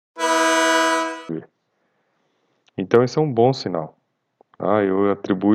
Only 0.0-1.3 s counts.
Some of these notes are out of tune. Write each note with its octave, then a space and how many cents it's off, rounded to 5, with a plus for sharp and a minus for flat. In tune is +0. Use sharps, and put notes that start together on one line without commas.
B3 -35 E4 -25 B4 +5